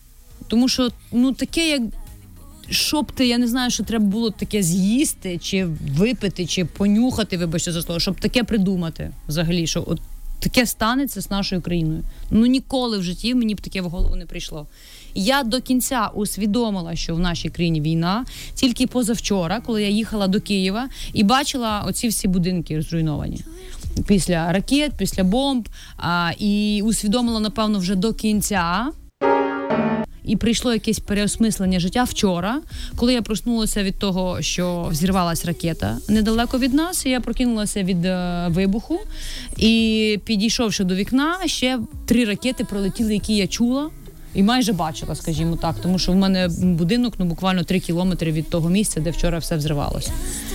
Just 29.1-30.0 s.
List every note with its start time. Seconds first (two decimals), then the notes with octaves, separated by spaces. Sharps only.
29.21 C#4 G4 G#4 A#4
29.70 D#2 A3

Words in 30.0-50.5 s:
і прийшло якесь переосмислення життя вчора, коли я проснулася від того, що взірвалась ракета недалеко від нас. і Я прокинулася від е, вибуху і підійшовши до вікна, ще три ракети пролетіли, які я чула. І майже бачила, скажімо так, тому що в мене будинок ну буквально три кілометри від того місця, де вчора все взривалося.